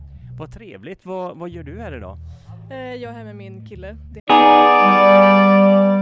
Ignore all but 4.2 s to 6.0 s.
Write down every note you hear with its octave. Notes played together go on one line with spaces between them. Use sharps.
B3 D#4 G#4 D5
G3